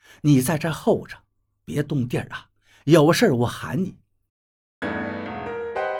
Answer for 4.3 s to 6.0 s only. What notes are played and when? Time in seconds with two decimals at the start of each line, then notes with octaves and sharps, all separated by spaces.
4.82 E2 G2 A3 B3 D#4 G#6
5.26 E1
5.46 A#4
5.75 G4 B4 C5 D#5 F#5 G5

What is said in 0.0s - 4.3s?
你在这候着，别动地儿啊。有事我喊你。